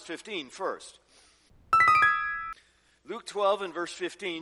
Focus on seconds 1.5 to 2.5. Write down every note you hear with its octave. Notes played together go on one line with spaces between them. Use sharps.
E6
B6
D#6
D7
G#6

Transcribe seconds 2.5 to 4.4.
Luke 12 and verse 15.